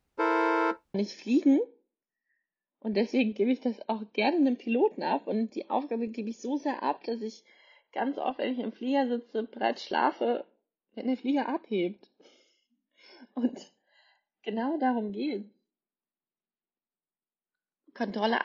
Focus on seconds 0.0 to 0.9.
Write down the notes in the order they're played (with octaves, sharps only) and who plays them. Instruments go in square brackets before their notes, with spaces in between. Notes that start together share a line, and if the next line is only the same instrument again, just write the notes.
[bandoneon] E4 A4 A#4 C5